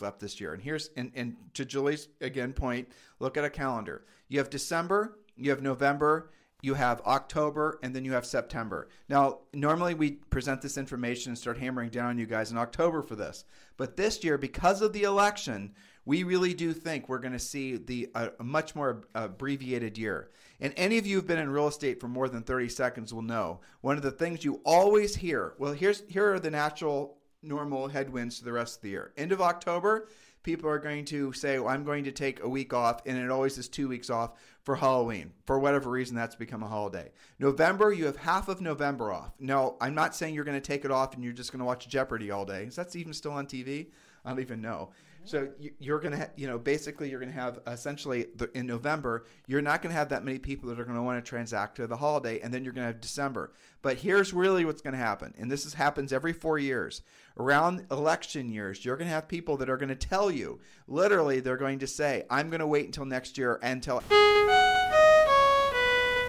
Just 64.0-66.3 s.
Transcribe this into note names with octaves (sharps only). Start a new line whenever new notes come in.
G#4
F#5
D#5
C#5
B4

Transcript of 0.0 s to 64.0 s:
left this year. And here's and, and to julie's again point look at a calendar. You have december you have november you have October, and then you have September. Now, normally we present this information and start hammering down on you guys in October for this. But this year, because of the election, we really do think we're going to see the a much more abbreviated year. And any of you who've been in real estate for more than 30 seconds will know one of the things you always hear. Well, here's here are the natural normal headwinds to the rest of the year. End of October, people are going to say, well, I'm going to take a week off, and it always is two weeks off for Halloween. For whatever reason, that's become a holiday. November, you have half of November off. No, I'm not saying you're going to take it off and you're just going to watch Jeopardy all day. Is that even still on TV? I don't even know. So you're going to, you know, basically you're going to have essentially in November, you're not going to have that many people that are going to want to transact to the holiday, and then you're going to have December. But here's really what's going to happen, and this is, happens every four years. Around election years, you're going to have people that are going to tell you, literally, they're going to say, I'm going to wait until next year until